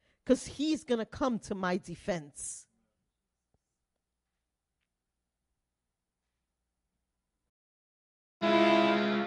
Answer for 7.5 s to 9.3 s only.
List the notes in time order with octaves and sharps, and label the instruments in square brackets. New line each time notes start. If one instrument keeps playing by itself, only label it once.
[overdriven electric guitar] G#3 F4 [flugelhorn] E4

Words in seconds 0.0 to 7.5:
Because he's going to come to my defense.